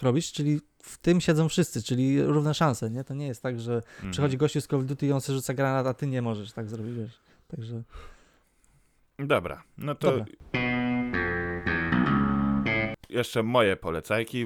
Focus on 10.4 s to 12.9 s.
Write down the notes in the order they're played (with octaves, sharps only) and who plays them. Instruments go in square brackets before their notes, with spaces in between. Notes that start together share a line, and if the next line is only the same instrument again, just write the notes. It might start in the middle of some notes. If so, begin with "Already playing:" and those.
[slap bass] B2
F2
E2
B1
C#2
A2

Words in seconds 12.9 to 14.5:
jeszcze moje polecajki.